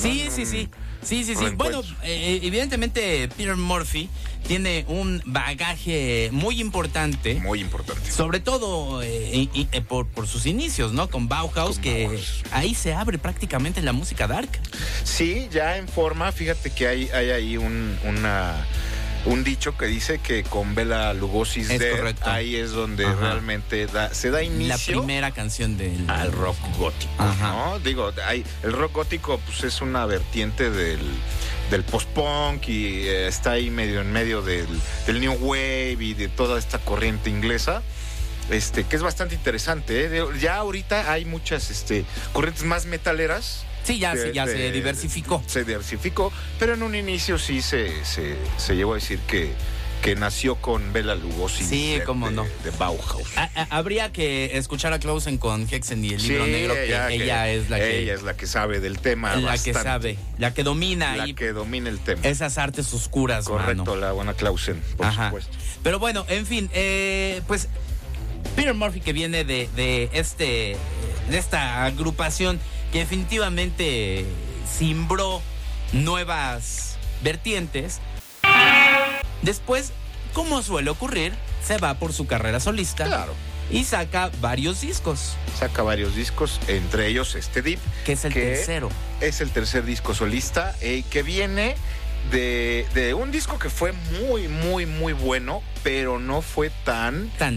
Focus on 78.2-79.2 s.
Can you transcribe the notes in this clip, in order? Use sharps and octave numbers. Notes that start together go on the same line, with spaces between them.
G4
B3
C#4